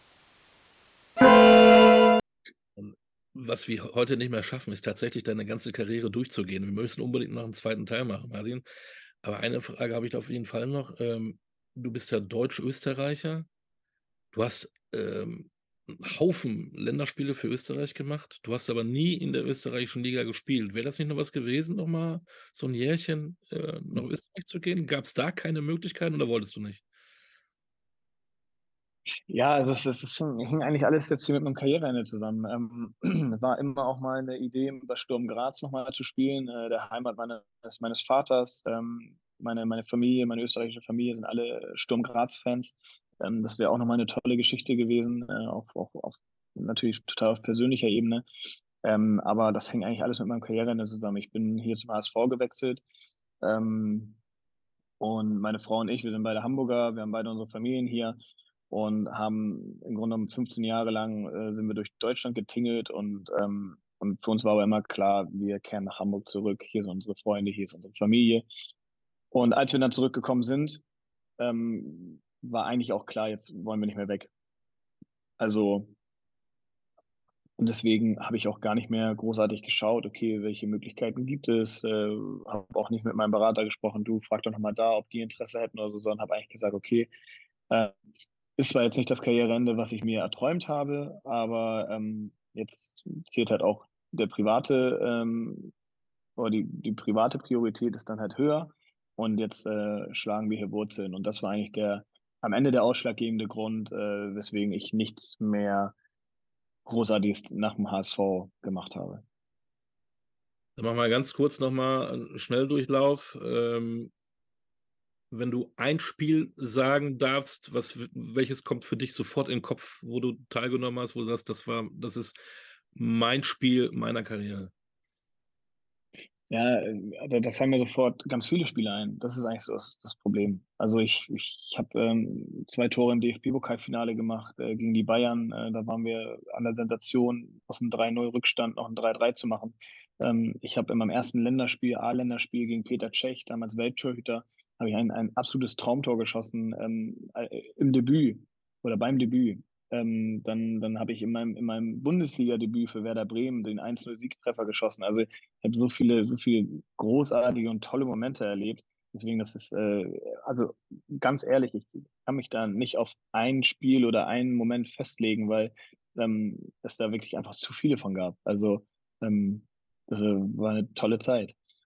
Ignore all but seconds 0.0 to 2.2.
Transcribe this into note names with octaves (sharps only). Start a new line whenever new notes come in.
A3 C4 B4 C5 F5 B5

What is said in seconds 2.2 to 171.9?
Was wir heute nicht mehr schaffen, ist tatsächlich deine ganze Karriere durchzugehen. Wir müssen unbedingt noch einen zweiten Teil machen, Martin. Aber eine Frage habe ich auf jeden Fall noch. Ähm, du bist ja Deutsch-Österreicher. Du hast ähm, Haufen Länderspiele für Österreich gemacht. Du hast aber nie in der österreichischen Liga gespielt. Wäre das nicht noch was gewesen, noch mal so ein Jährchen äh, nach Österreich zu gehen? Gab es da keine Möglichkeiten oder wolltest du nicht? Ja, also es, es, es hing eigentlich alles jetzt hier mit meinem Karriereende zusammen. Ähm, war immer auch mal eine Idee, bei Sturm Graz nochmal zu spielen, äh, der Heimat meines, meines Vaters. Ähm, meine, meine Familie, meine österreichische Familie sind alle Sturm Graz-Fans. Ähm, das wäre auch nochmal eine tolle Geschichte gewesen, äh, auf, auf, auf natürlich total auf persönlicher Ebene. Ähm, aber das hängt eigentlich alles mit meinem Karriereende zusammen. Ich bin hier zum HSV gewechselt. Ähm, und meine Frau und ich, wir sind beide Hamburger, wir haben beide unsere Familien hier und haben im Grunde genommen 15 Jahre lang äh, sind wir durch Deutschland getingelt und ähm, und für uns war aber immer klar, wir kehren nach Hamburg zurück. Hier sind unsere Freunde, hier ist unsere Familie. Und als wir dann zurückgekommen sind, ähm, war eigentlich auch klar, jetzt wollen wir nicht mehr weg. Also, und deswegen habe ich auch gar nicht mehr großartig geschaut, okay, welche Möglichkeiten gibt es. Äh, habe auch nicht mit meinem Berater gesprochen, du frag doch nochmal da, ob die Interesse hätten oder so, sondern habe eigentlich gesagt, okay, Äh, ist zwar jetzt nicht das Karriereende, was ich mir erträumt habe, aber ähm, jetzt zählt halt auch der private ähm, oder die, die private Priorität ist dann halt höher und jetzt äh, schlagen wir hier Wurzeln und das war eigentlich der am Ende der ausschlaggebende Grund, äh, weswegen ich nichts mehr Großartiges nach dem HSV gemacht habe. Dann machen wir ganz kurz nochmal einen Schnelldurchlauf. Ähm, wenn du ein Spiel sagen darfst, was, welches kommt für dich sofort in den Kopf, wo du teilgenommen hast, wo du sagst, das war, das ist mein Spiel meiner Karriere? Ja, da, da fallen mir sofort ganz viele Spiele ein. Das ist eigentlich so das, das Problem. Also ich, ich, ich habe ähm, zwei Tore im DFB-Pokalfinale gemacht äh, gegen die Bayern. Äh, da waren wir an der Sensation, aus einem 3-0-Rückstand noch ein 3-3 zu machen. Ähm, ich habe in meinem ersten Länderspiel, A-Länderspiel gegen Peter Tschech, damals Welttorhüter, habe ich ein, ein absolutes Traumtor geschossen ähm, äh, im Debüt oder beim Debüt. Ähm, dann dann habe ich in meinem, in meinem Bundesliga-Debüt für Werder Bremen den 1-0-Siegtreffer geschossen. Also ich habe so viele, so viele großartige und tolle Momente erlebt. Deswegen, das ist, äh, also ganz ehrlich, ich kann mich da nicht auf ein Spiel oder einen Moment festlegen, weil ähm, es da wirklich einfach zu viele von gab. Also ähm, das war eine tolle Zeit.